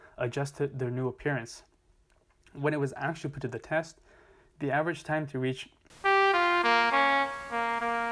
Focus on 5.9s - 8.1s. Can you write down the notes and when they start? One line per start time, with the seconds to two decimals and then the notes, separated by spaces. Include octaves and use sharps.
6.05 G4
6.33 F4
6.64 A#3
6.92 C#4
7.52 A#3
7.81 A#3